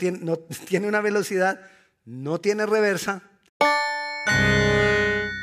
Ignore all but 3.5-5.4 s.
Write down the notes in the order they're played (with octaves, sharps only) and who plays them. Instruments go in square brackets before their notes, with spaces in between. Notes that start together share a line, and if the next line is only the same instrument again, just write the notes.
[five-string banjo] D4 [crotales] A6 C#7
[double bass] C2 G2 [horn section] G#3 [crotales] F#6 A#6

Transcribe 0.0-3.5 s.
tiene, no, tiene una velocidad, no tiene reversa,